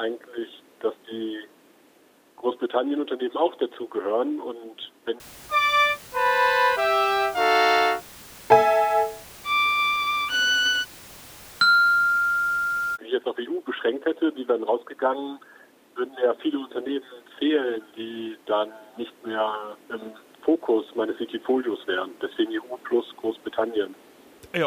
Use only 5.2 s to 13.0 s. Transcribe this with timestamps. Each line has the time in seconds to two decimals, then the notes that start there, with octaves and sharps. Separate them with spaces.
5.52 D5 D6
6.14 B4 C5 A5 B5
6.77 G4 E5
7.36 D#4 F#4 A4 F5
8.50 A4 E5 G#5
9.47 D6
10.31 F#6
11.61 F6